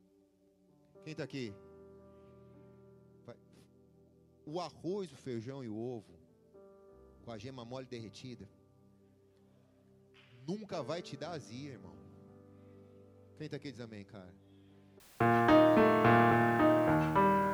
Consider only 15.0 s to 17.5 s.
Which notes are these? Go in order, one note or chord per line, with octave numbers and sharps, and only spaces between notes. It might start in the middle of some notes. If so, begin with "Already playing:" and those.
A#2
D#4
A3
A#2
A#2
D#4
D#2
G3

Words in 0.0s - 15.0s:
Quem está aqui? O arroz, o feijão e o ovo, com a gema mole derretida, nunca vai te dar azia, irmão. Quem está aqui diz amém, cara?